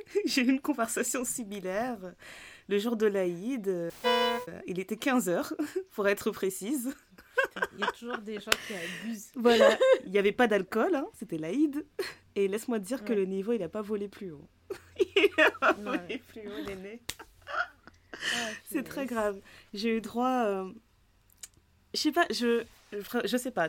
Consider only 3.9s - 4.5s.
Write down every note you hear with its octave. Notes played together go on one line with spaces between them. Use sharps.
A#3 B4